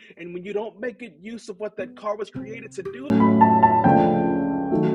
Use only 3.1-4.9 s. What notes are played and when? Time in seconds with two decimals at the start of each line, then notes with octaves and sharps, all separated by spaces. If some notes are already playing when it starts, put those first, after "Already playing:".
Already playing: A2 F#3 A3 C#4
3.20 B5
3.41 A5
3.63 A5
3.84 C#2 C#3 F3 A3 D4 G5
4.71 D#3 F#3 A3